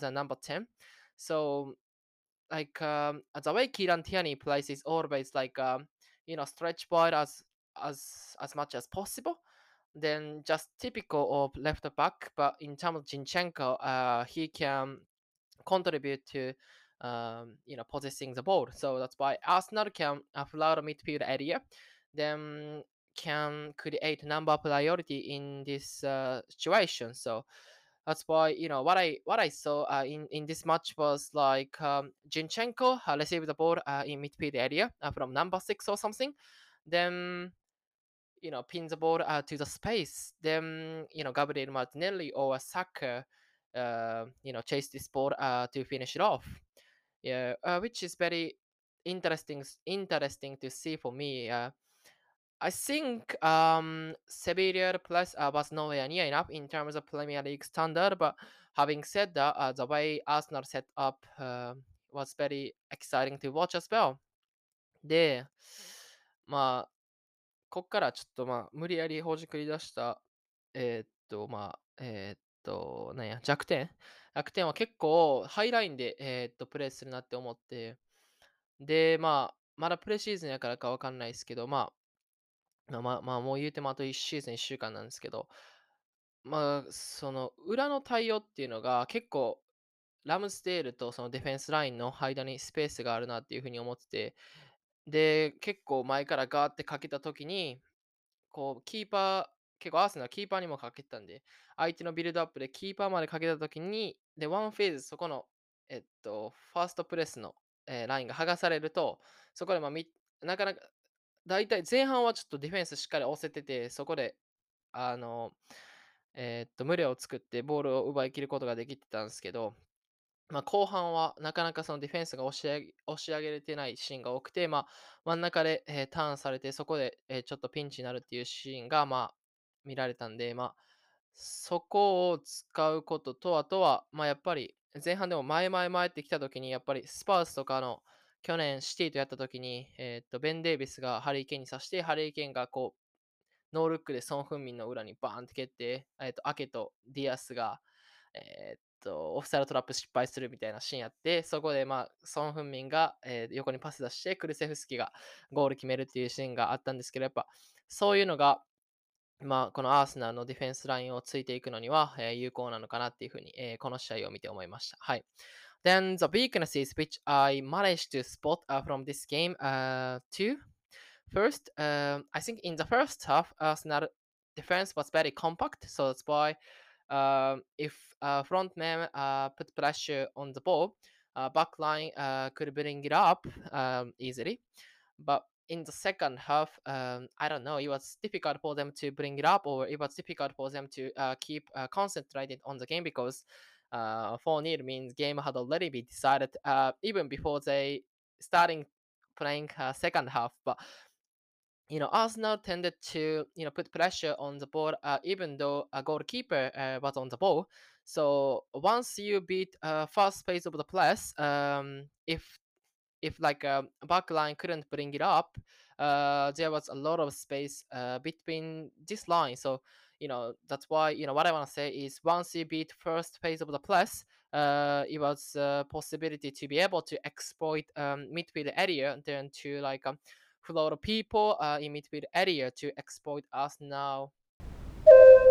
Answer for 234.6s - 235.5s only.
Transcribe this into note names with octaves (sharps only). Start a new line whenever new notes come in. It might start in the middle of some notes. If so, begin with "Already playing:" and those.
D#5
C5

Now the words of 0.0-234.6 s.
a number 10. So like um, the way Kieran Tierney plays is always like um, you know stretch ball as as as much as possible. Then just typical of left back, but in terms of Zinchenko, uh, he can contribute to um, you know possessing the ball. So that's why Arsenal can flood midfield area, then can create number priority in this uh, situation. So that's why you know what I what I saw uh, in in this match was like um, Zinchenko uh, received the ball uh, in midfield area uh, from number six or something, then you know pin the ball uh, to the space. Then you know Gabriel Martinelli or Saka, uh, you know chase this ball uh, to finish it off. Yeah, uh, which is very interesting interesting to see for me. Uh, I think um, Sevilla plus uh, was nowhere near enough in terms of Premier League standard. But having said that, uh, the way Arsenal set up uh, was very exciting to watch as well. で、まあ、こっからちょっとまあ、無理やりほじくり出した、えーっと、まあ、えーっと、なんや、弱点？弱点は結構ハイラインで、えーっと、プレイするなって思って、で、まあ、まだプレシーズンやからかわかんないですけど、ま あ、まあまあ、もう言うてもあと1シーズン1週間なんですけど、まあ、その裏の対応っていうのが結構、ラムスデールとそのディフェンスラインの間にスペースがあるなっていうふうに思ってて、で、結構前からガーってかけたときに、こう、キーパー、結構アーセナルキーパーにもかけてたんで、相手のビルドアップでキーパーまでかけたときに、で、ワンフェーズ、そこの、えっと、ファーストプレスの、えーラインが剥がされると、そこで、まあ、なかなか、大体前半はちょっとディフェンスしっかり押せてて、そこで、あの、えーっと、無理を作ってボールを奪い切ることができてたんですけど、まあ、後半はなかなかそのディフェンスが押し上げ押し上げれてないシーンが多くて、まあ、真ん中で、えーターンされて、そこで、えーちょっとピンチになるっていうシーンが、まあ、見られたんで、まあ、そこを使うことと、あとは、まあ、やっぱり前半でも前々前ってきたときに、やっぱりスパースとかの去年シティとやったときに、えーっと、ベン・デイビスがハリー・ケンに刺して、ハリー・ケンがこう、ノールックでソン・フンミンの裏にバーンって蹴って、えーっと、アケとディアスが、えーと、オフサイドトラップ失敗するみたいなシーンやって、そこで、まあ、ソン・フンミンが、えー横にパス出して、クルセフスキがゴール決めるっていうシーンがあったんですけど、やっぱ、そういうのが、まあ、このアーセナルのディフェンスラインをついていくのには、えー有効なのかなっていうふうに、えーこの試合を見て思いました。はい。Then the weaknesses which I managed to spot uh, from this game uh, too. First, um, I think in the first half, Arsenal defense was very compact, so that's why if uh, front man uh, put pressure on the ball, uh, back line uh, could bring it up um, easily. But in the second half, um, I don't know, it was difficult for them to bring it up, or it was difficult for them to uh, keep uh, concentrated on the game because uh, 4 0 means game had already been decided uh, even before they starting playing uh, second half. But you know, Arsenal tended to, you know, put pressure on the ball, uh, even though a goalkeeper uh, was on the ball. So once you beat uh, first phase of the press, um, if if like a back line couldn't bring it up, uh, there was a lot of space uh, between this line. So you know that's why you know what I want to say is once you beat first phase of the press, uh, it was a possibility to be able to exploit um, midfield area then to like um, float people uh, in midfield area to exploit us now